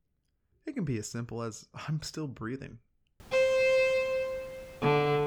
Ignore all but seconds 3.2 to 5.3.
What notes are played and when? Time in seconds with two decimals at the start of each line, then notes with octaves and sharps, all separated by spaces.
3.32 C5
4.81 D3